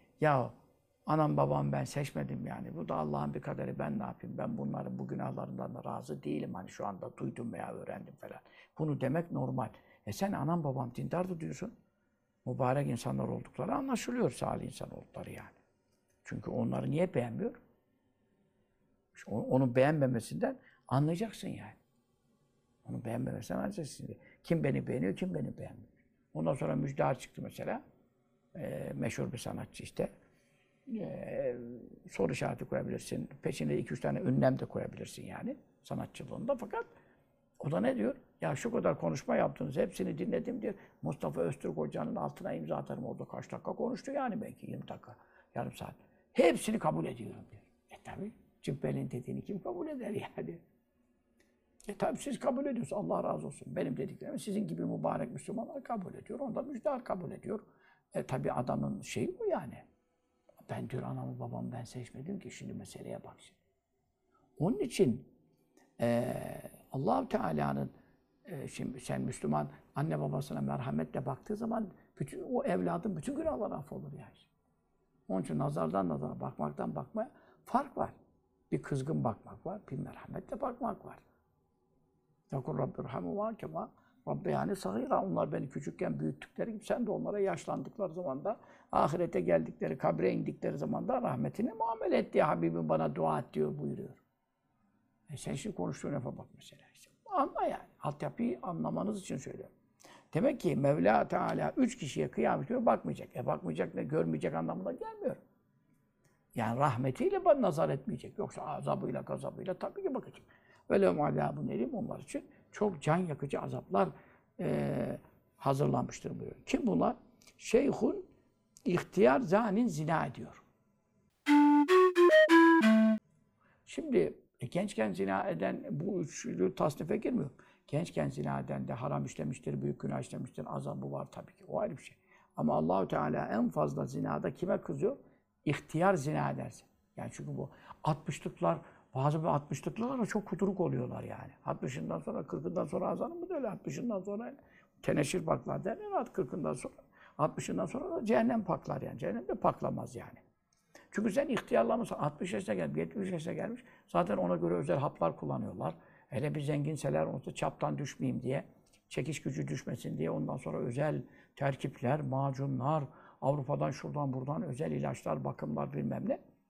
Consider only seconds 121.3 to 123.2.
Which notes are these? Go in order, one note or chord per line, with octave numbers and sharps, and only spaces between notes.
D4
F#4
F4
D#5
E4
A3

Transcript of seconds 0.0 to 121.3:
ya anam babam ben seçmedim yani. Bu da Allah'ın bir kaderi ben ne yapayım? Ben bunların bu günahlarından da razı değilim. Hani şu anda duydum veya öğrendim falan. Bunu demek normal. E sen anam babam dindardı diyorsun. Mübarek insanlar oldukları anlaşılıyor salih insan oldukları yani. Çünkü onları niye beğenmiyor? Onu beğenmemesinden anlayacaksın yani. Onu beğenmemesinden anlayacaksın. Kim beni beğeniyor, kim beni beğenmiyor. Ondan sonra Müjdar çıktı mesela. Ee, meşhur bir sanatçı işte. Ee, soru işareti koyabilirsin. Peşine iki üç tane ünlem de koyabilirsin yani sanatçılığında. Fakat o da ne diyor? Ya şu kadar konuşma yaptınız, hepsini dinledim diyor. Mustafa Öztürk Hoca'nın altına imza atarım. Orada kaç dakika konuştu yani belki 20 dakika, yarım saat. Hepsini kabul ediyorum diyor. E tabi Cübbel'in dediğini kim kabul eder yani? E tabi siz kabul ediyorsunuz. Allah razı olsun. Benim dediklerimi sizin gibi mübarek Müslümanlar kabul ediyor. Onda müjdar kabul ediyor. E tabi adamın şeyi bu yani. Ben diyor anamı babamı ben seçmedim ki şimdi meseleye bak şimdi. Onun için e, allah Teala'nın e, şimdi sen Müslüman anne babasına merhametle baktığı zaman bütün o evladın bütün günahları affolur yani. Onun için nazardan nazara bakmaktan bakmaya fark var. Bir kızgın bakmak var, bir merhametle bakmak var. Yakul Rabbi rahmuma kema Rabbi yani sahira. Onlar beni küçükken büyüttükleri gibi sen de onlara yaşlandıkları zaman da ahirete geldikleri, kabre indikleri zaman da rahmetine muamele et diye Habibim bana dua et diyor buyuruyor. E sen şimdi konuştuğun lafa bak mesela. İşte anla yani. Altyapıyı anlamanız için söylüyorum. Demek ki Mevla Teala üç kişiye kıyamet günü bakmayacak. E bakmayacak ne görmeyecek anlamına gelmiyor. Yani rahmetiyle bana nazar etmeyecek. Yoksa azabıyla gazabıyla tabii ki bakacak. Ve lehum azabun elim onlar için çok can yakıcı azaplar e, hazırlanmıştır buyuruyor. Kim bunlar? Şeyhun ihtiyar zanin zina ediyor.